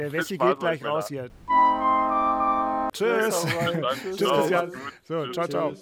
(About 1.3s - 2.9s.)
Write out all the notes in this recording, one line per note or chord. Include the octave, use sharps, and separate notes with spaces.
A3 C4 D#4 B5
C6
D6
D6